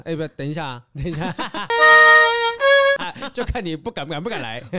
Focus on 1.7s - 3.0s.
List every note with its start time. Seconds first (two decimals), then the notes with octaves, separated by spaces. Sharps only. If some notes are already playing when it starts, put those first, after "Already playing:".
Already playing: A#4
1.81 D#5
2.60 C#5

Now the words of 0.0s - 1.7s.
哎，不，等一下， 等一下，